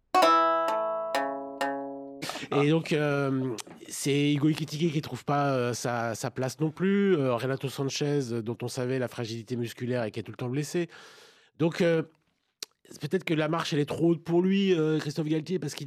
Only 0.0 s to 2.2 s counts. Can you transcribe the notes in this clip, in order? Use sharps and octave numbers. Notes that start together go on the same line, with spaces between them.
F#4
E3 E4
A3
C#3
C#3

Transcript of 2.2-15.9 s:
Hein. Et donc, c'est Hugo Ekitike qui trouve pas euh, sa, place non plus. Euh, Renato Sanchez, dont on savait la fragilité musculaire et qui est tout le temps blessé. Donc, euh, peut-être que la marche elle est trop haute pour lui, euh, Christophe Galtier, parce qu'il